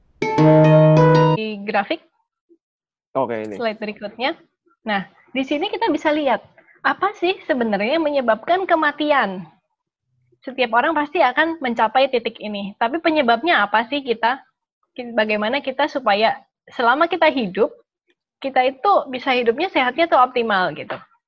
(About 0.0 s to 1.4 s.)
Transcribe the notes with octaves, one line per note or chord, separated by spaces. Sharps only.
A4
D#3
D#5
B4
A#5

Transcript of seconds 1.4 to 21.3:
grafik. Oke ini. Slide berikutnya. Nah, di sini kita bisa lihat apa sih sebenarnya menyebabkan kematian. Setiap orang pasti akan mencapai titik ini. Tapi penyebabnya apa sih kita? Bagaimana kita supaya selama kita hidup, kita itu bisa hidupnya sehatnya tuh optimal gitu.